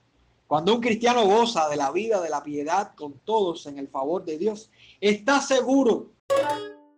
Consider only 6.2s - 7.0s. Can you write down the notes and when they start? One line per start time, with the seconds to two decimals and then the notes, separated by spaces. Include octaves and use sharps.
6.30 C#5
6.37 E4
6.43 D4
6.50 G#4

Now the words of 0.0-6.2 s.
Cuando un cristiano goza de la vida de la piedad con todos en el favor de Dios, está seguro,